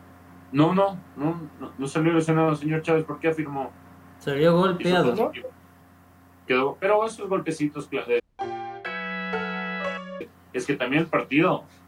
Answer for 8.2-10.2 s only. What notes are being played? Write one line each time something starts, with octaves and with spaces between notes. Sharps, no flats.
A#2 G4 G5
F#3 B4 E5 G#5 G6 G#6 C#7
A4 F#5 F6
C#5 D5